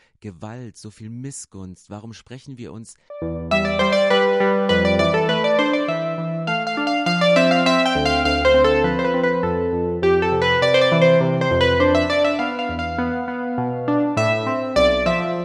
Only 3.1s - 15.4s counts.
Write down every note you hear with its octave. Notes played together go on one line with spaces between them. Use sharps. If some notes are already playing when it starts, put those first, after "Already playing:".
Already playing: D5
E2
G3 E5
D5
G3 C5
D5
G3 B4
G3
F2 B4
D5
E3 D5
A4
A3 B4
D5
D4 C5
D5
E3 E5
E3
A3 F5
F5
D4
F5
F3 F5
D5
C4 E5
F5
C4 E5
G5
D2
F5
D2 F5
C5
C4
A4
F3 B4
C5
B4
C4
B4
F2 A4
F2
F2 G4
A4
C3
B4
C3 D5
C5
D5
E3
C5
C3
C5
F2
B4
D4 C5
E5
D4 D5
E5
B3 F5
F5
E2
F5
B3
B3
B2
D4
A2 E5
C4
B1 D5
F3 E5